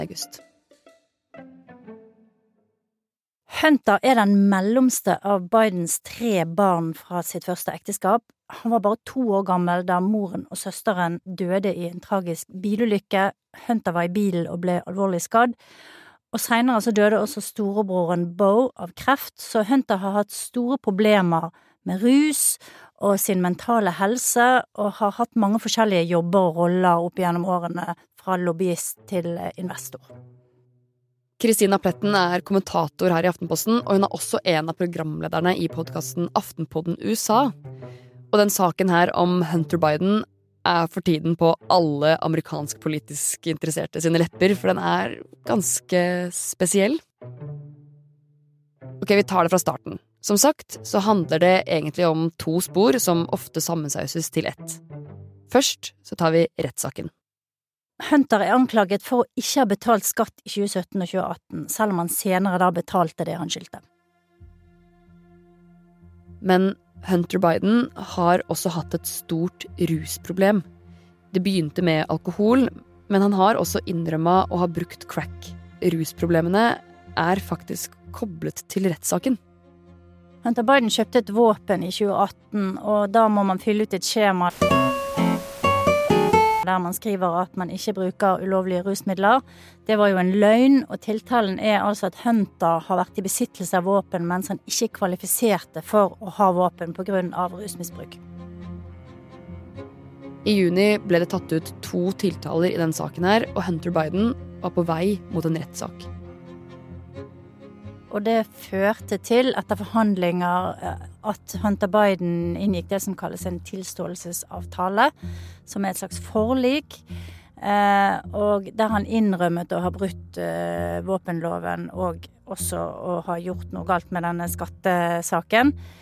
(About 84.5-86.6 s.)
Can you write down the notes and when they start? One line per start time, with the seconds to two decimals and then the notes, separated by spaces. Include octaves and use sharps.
84.61 D5
84.70 C3 C#5
85.17 F3 A3 C4 D#4
85.63 G2 C#5
85.87 D5
86.09 D#3 F#3 A3 D4 G#4
86.33 A4